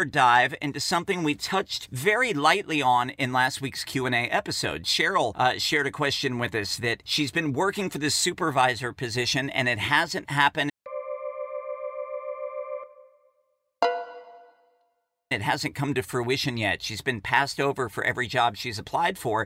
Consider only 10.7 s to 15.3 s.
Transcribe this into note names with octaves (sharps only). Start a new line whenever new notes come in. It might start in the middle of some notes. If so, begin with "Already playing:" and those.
C5 D5
B4 F5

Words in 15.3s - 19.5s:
It hasn't come to fruition yet. She's been passed over for every job she's applied for.